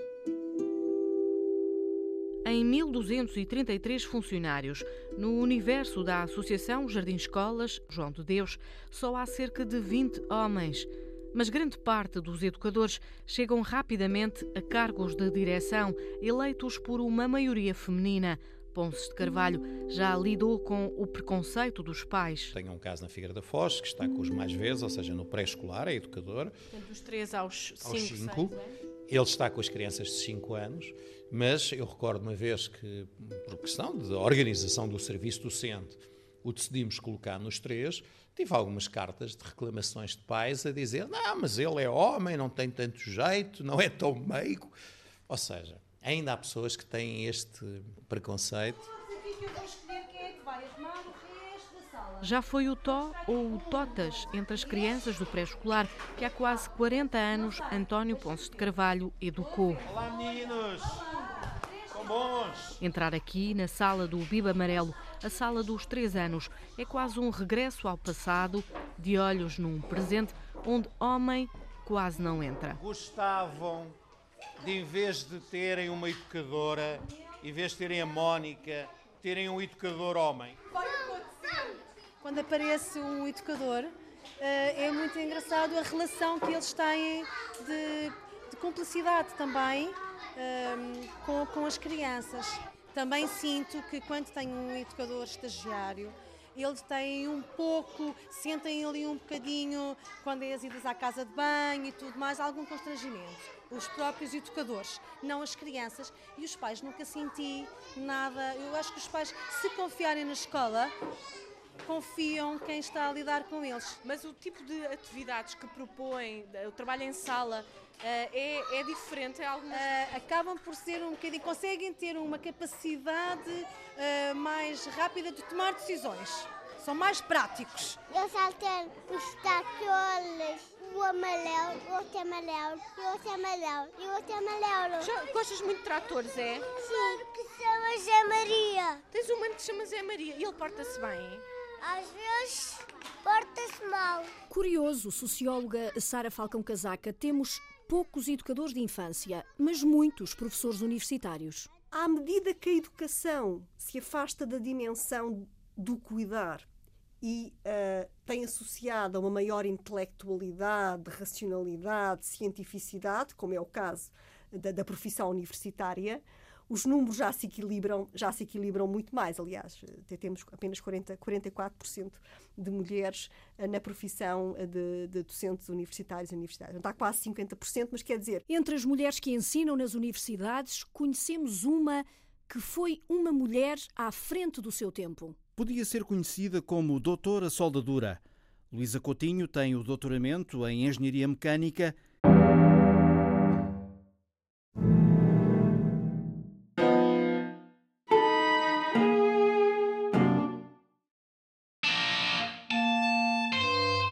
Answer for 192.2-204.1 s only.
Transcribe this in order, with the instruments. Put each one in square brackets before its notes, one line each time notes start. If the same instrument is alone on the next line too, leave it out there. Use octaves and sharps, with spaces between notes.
[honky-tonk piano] E2 G2
[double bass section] A#1 B2 D#3 E3 G3 A3
[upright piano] F3 B3 D#4
[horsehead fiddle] D#4 B5 [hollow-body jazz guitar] A4
[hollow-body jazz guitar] A#3 [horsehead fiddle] G#4
[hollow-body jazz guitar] F#2 C3 A#3 [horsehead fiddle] D4
[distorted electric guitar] A#3 D4
[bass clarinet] A#3 [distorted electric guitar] A5
[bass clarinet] G2 [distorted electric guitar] C5